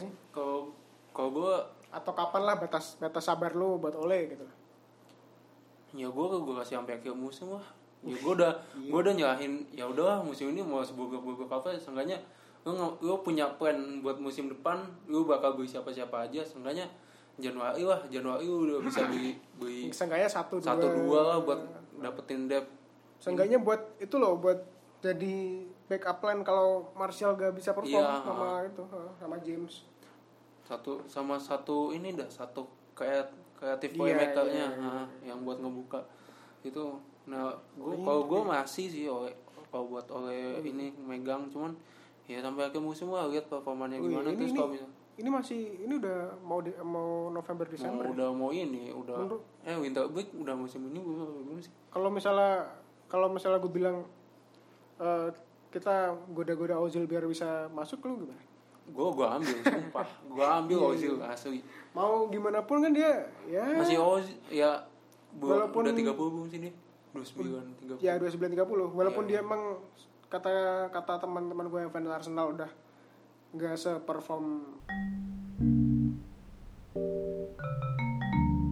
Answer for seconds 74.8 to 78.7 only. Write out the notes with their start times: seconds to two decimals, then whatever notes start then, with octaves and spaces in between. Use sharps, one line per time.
74.89 G3
75.58 C2 C3 A#3 D4
76.95 F3 C4 G4 A#4 D5
77.59 D3
77.64 C3
77.82 C3
77.99 A#3
78.21 G3
78.33 D2 D3 F3 A#3 D4